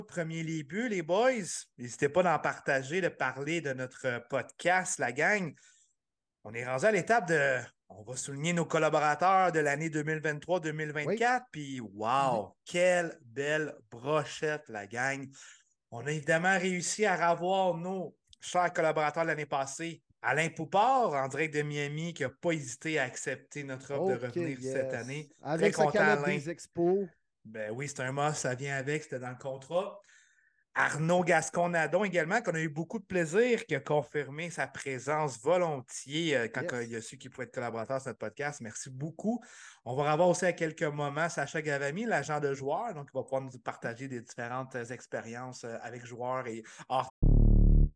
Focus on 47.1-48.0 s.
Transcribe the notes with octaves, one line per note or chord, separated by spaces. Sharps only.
D1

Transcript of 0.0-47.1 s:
de Premier Début, les boys. N'hésitez pas d'en partager, de parler de notre podcast, la gang. On est rendu à l'étape de on va souligner nos collaborateurs de l'année 2023-2024. Puis, wow, quelle belle brochette, la gang. On a évidemment réussi à revoir nos chers collaborateurs l'année passée. Alain Poupard, en direct de Miami, qui n'a pas hésité à accepter notre offre de revenir cette année. Avec Très des expos. Ben oui, c'est un mot, ça vient avec, c'était dans le contrat. Arnaud Gascon-Nadon également, qu'on a eu beaucoup de plaisir, qui a confirmé sa présence volontiers euh, quand il y a su qu'il pouvait être collaborateur sur notre podcast. Merci beaucoup. On va revoir aussi à quelques moments Sacha Gavami, l'agent de joueurs, donc il va pouvoir nous partager des différentes expériences euh, avec joueurs et hors